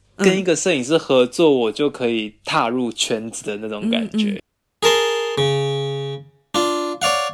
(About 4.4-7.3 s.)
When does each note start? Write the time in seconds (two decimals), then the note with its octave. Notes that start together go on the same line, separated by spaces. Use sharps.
4.83 G#4 A#4 A5 C6
5.38 C#3
6.55 D4 F4
7.02 C#5 D5 F5 F#5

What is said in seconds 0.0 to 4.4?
跟一个摄影师合作，我就可以踏入圈子的那种感觉。